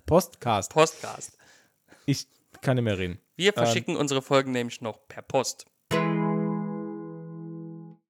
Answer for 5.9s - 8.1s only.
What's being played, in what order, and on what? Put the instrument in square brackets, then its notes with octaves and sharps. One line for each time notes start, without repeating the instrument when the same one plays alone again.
[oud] E3 G#3 B4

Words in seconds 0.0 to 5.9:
Postcast. Postcast. Ich kann nicht mehr reden. Wir verschicken unsere Folgen nämlich noch per Post.